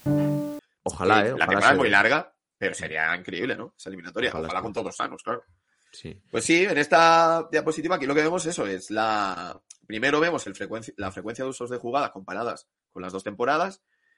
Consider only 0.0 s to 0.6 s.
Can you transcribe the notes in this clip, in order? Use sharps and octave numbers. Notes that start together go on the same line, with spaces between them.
D3 G3 D4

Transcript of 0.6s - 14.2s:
Ojalá, eh, ¿eh? la Ojalá temporada es muy larga, pero sería increíble, ¿no? Esa eliminatoria. Ojalá con todos sanos, claro. Sí. Pues sí, en esta diapositiva aquí lo que vemos eso es la... Primero vemos el frecuencia, la frecuencia de usos de jugadas comparadas con las dos temporadas.